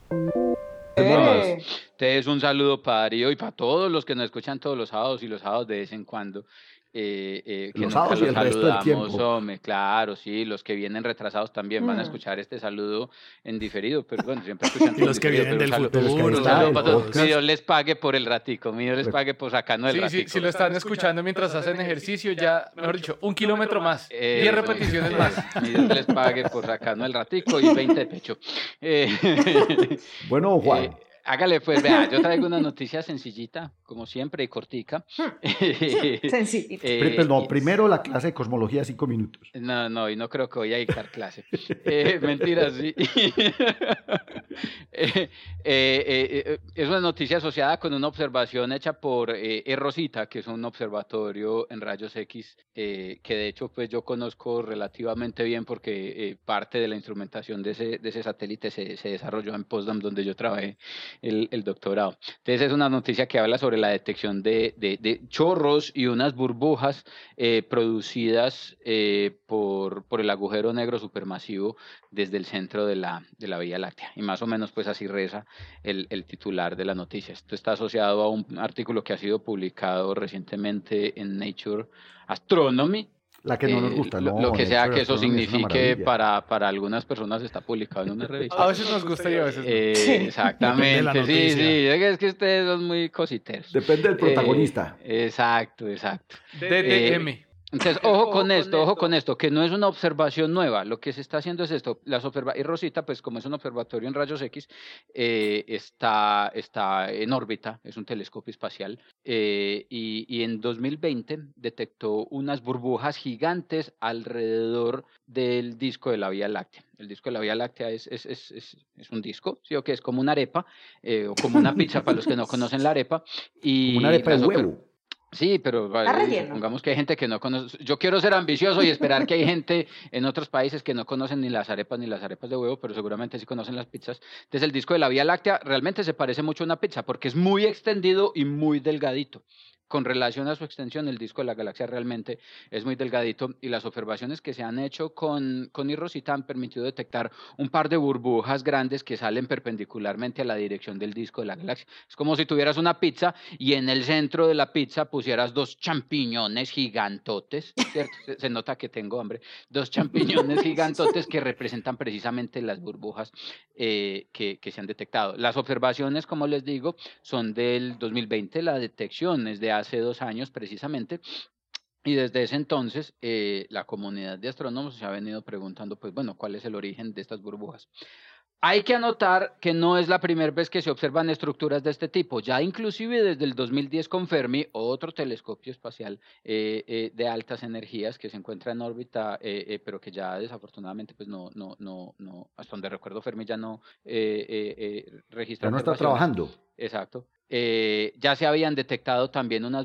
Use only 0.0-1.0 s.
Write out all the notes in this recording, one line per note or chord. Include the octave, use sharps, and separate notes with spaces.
E3 C5
D5
B3 F4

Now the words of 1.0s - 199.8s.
semanas. Entonces un saludo para Darío y para todos los que nos escuchan todos los sábados y los sábados de vez en cuando. Eh, eh, que los sábados y el resto del tiempo. Hombre, claro, sí, los que vienen retrasados también van a escuchar este saludo en diferido, pero bueno, siempre escuchan. y los que vienen del futuro. mi Dios les pague por el ratico, mi Dios les pague por sacarnos el sí, ratico. Sí, si lo están escuchando mientras hacen ejercicio, ya, mejor dicho, un kilómetro más, eh, 10 repeticiones más. Mi Dios les pague por sacarnos el ratico y 20 de pecho. bueno, Juan. Eh, Hágale, pues, vea, yo traigo una noticia sencillita, como siempre, y cortica. Sencillita. eh, no, primero la clase de cosmología, cinco minutos. No, no, y no creo que voy a dictar clase. eh, mentira, sí. Eh, eh, eh, es una noticia asociada con una observación hecha por eh, Rosita, que es un observatorio en rayos X, que de hecho, pues yo conozco relativamente bien porque parte de la instrumentación de ese, de ese satélite se, se desarrolló en Potsdam, donde yo trabajé el, doctorado. Entonces es una noticia que habla sobre la detección de, de, de chorros y unas burbujas eh, producidas eh, por, por, el agujero negro supermasivo desde el centro de la, de la Vía Láctea. Y más o menos pues así reza el, el titular de la noticia. Esto está asociado a un artículo que ha sido publicado recientemente en Nature Astronomy, la que no nos gusta, lo, no, lo que sea que eso signifique para, para algunas personas está publicado en una revista. A veces nos gusta y a veces no. Eh, sí. Exactamente, sí, sí, es que ustedes son muy cositeros. Depende del protagonista. Eh, exacto, exacto. DDM. Entonces, ojo con esto, ojo con esto, que no es una observación nueva. Lo que se está haciendo es esto. Las observa y Rosita, pues como es un observatorio en rayos X, eh, está, está en órbita, es un telescopio espacial, eh, y, y, en 2020 detectó unas burbujas gigantes alrededor del disco de la Vía Láctea. El disco de la Vía Láctea es, es, es, es, es un disco, ¿sí o que Es como una arepa, eh, o como una pizza para los que no conocen la arepa. Y una arepa de huevo. Sí, pero pongamos que hay gente que no conoce. Yo quiero ser ambicioso y esperar que hay gente en otros países que no conocen ni las arepas ni las arepas de huevo, pero seguramente sí conocen las pizzas. Entonces el disco de la Vía Láctea realmente se parece mucho a una pizza porque es muy extendido y muy delgadito con relación a su extensión, el disco de la galaxia realmente es muy delgadito y las observaciones que se han hecho con, con Rosita han permitido detectar un par de burbujas grandes que salen perpendicularmente a la dirección del disco de la galaxia. Es como si tuvieras una pizza y en el centro de la pizza pusieras dos champiñones gigantotes, ¿cierto? Se, se nota que tengo hambre. Dos champiñones gigantotes que representan precisamente las burbujas eh, que, que se han detectado. Las observaciones, como les digo, son del 2020, la detección es de hace dos años precisamente. Y desde ese entonces eh, la comunidad de astrónomos se ha venido preguntando, pues bueno, ¿cuál es el origen de estas burbujas? Hay que anotar que no es la primera vez que se observan estructuras de este tipo. Ya inclusive desde el 2010 con Fermi, otro telescopio espacial eh, eh, de altas energías que se encuentra en órbita, eh, pero que ya desafortunadamente, pues no, no, no, no, hasta donde recuerdo Fermi ya no registra. Ya no está trabajando. Exacto. ya se habían detectado también unas